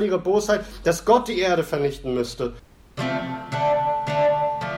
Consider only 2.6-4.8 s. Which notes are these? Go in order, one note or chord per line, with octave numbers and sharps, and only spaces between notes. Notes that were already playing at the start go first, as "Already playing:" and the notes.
D3 F3 A3 C4
D3 A3 D4
D3 A3 D4
D3 F3 A3